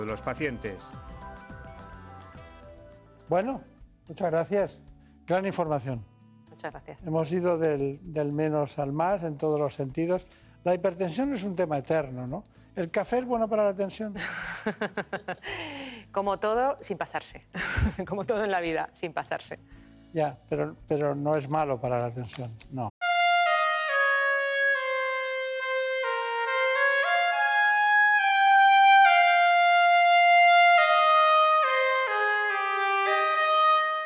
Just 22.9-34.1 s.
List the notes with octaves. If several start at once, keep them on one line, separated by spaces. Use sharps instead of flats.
F5
D#5
C#5
C5
C5
A#4
C5
C#5
F5
G#5
G5
F5
D#5
C5
G#4
G4
G4
D#5
D#5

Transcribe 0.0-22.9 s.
de los pacientes. Bueno, muchas gracias. Gran información. Muchas gracias. Hemos ido del, del, menos al más en todos los sentidos. La hipertensión es un tema eterno, ¿no? ¿El café es bueno para la tensión? Como todo, sin pasarse. Como todo en la vida, sin pasarse. Ya, pero, pero no es malo para la tensión, no.